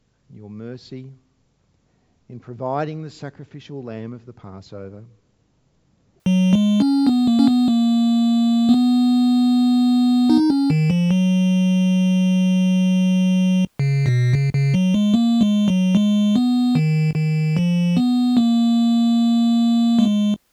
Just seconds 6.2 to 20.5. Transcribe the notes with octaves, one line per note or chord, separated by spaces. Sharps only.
F#3
G#3
C#4
B3
A#3
C#4
B3
A#3
B3
D#4
C#4
D#3
F3
F#3
C#3
B2
C#3
C#3
F#3
G#3
A#3
G#3
F#3
G#3
B3
D#3
D#3
F3
B3
A#3
G#3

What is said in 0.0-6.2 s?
your mercy in providing the sacrificial lamb of the Passover.